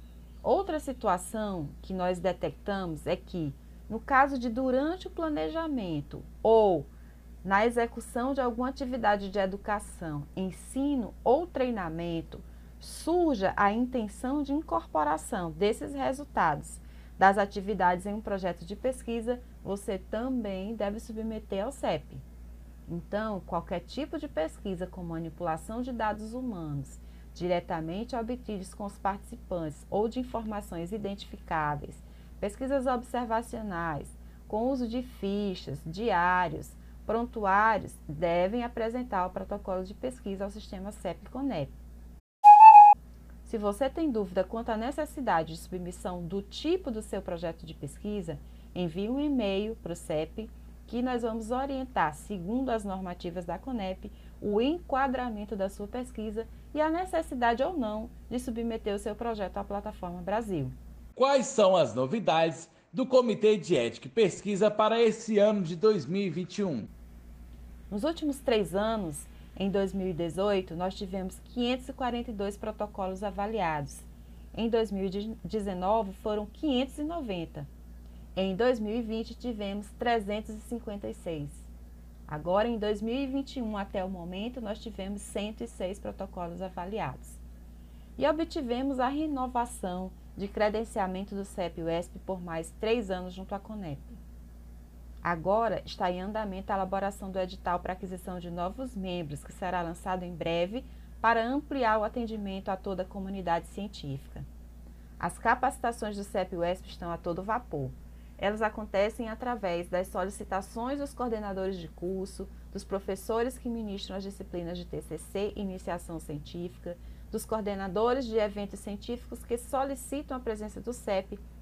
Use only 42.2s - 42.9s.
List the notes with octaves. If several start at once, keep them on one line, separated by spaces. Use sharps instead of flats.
G#5
A5
G#5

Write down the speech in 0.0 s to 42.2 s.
Outra situação que nós detectamos é que, no caso de durante o planejamento ou na execução de alguma atividade de educação, ensino ou treinamento, surja a intenção de incorporação desses resultados das atividades em um projeto de pesquisa, você também deve submeter ao CEP. Então, qualquer tipo de pesquisa com manipulação de dados humanos diretamente obtidos com os participantes ou de informações identificáveis, pesquisas observacionais, com uso de fichas, diários, prontuários, devem apresentar o protocolo de pesquisa ao sistema CEP-CONEP.